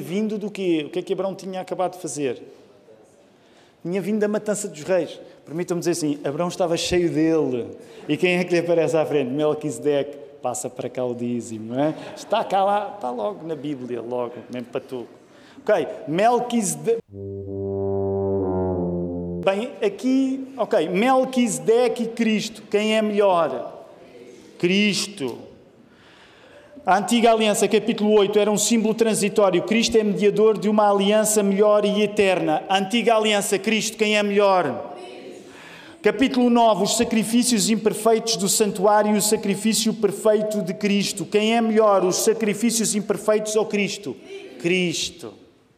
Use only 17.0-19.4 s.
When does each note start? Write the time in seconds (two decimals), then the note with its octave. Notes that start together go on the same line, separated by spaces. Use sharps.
17.11 G2
17.44 G2
18.40 F#2
18.72 F2
19.05 F2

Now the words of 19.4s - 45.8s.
bem, aqui, ok, Melquisedeque e Cristo, quem é melhor? Cristo. A antiga aliança, capítulo 8, era um símbolo transitório. Cristo é mediador de uma aliança melhor e eterna. A antiga aliança, Cristo, quem é melhor? Capítulo 9, os sacrifícios imperfeitos do santuário e o sacrifício perfeito de Cristo. Quem é melhor, os sacrifícios imperfeitos ou Cristo? Cristo.